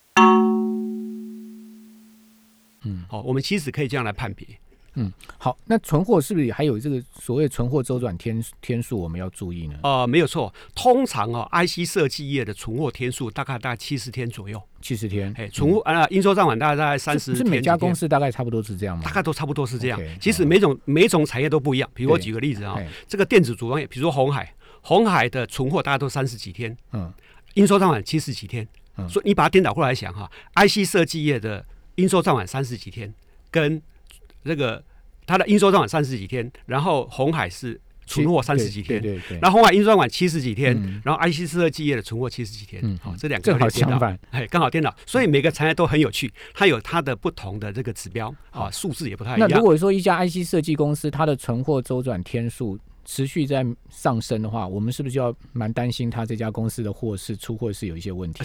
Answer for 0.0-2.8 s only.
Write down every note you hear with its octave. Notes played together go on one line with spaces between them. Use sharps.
A3 F#4 A#5 C#6